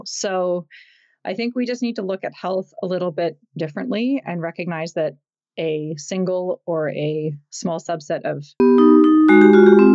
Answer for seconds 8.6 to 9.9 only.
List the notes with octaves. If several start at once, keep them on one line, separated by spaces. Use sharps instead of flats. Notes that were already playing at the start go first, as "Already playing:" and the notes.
Already playing: B3 G4
D#4
D#4
G#3 F#4
G4
F4 F#4
G4
C4